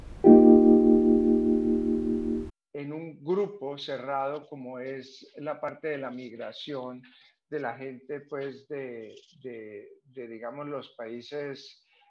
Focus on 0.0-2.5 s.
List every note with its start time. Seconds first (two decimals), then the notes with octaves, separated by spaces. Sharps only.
0.24 A#3 D#4 F4 G4